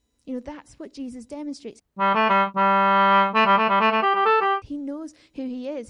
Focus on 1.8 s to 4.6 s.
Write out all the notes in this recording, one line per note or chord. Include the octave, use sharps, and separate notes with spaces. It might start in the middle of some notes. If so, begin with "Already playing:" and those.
G3
A3
G3
G3
A3
G3
A3
G3
A3
A3
G4
G4
A4
G4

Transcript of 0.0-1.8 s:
You know, that's what Jesus demonstrates.